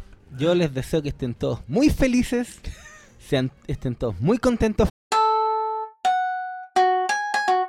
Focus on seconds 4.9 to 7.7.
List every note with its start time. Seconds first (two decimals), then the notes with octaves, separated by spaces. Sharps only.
5.12 A4
6.05 F#5
6.76 F#4
7.09 G#5
7.34 G#5
7.48 F#4